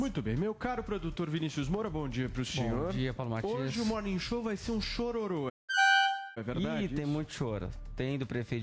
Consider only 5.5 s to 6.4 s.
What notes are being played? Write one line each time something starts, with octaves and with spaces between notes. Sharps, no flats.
G5 F#6 G6